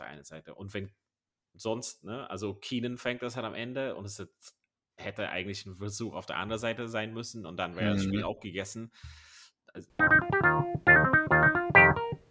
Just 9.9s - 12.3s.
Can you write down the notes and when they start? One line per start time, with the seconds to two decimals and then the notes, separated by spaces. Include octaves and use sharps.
9.99 F2 D#4
10.02 F3
10.11 D#4
10.22 F4
10.33 G4
10.43 D#2 D#3 F4
10.87 D#2 D#3 F4
10.96 D#4
11.05 C4
11.13 D#4
11.31 D#2 D#3 F4
11.43 D#4
11.55 F4
11.75 F2 C3 D#3 G4
11.96 A#4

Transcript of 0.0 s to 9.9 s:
der einen Seite. Und wenn sonst, ne, also Keenan fängt das halt am Ende und es hätte eigentlich ein Versuch auf der anderen Seite sein müssen und dann wäre mhm. das Spiel mhm. auch gegessen. Also,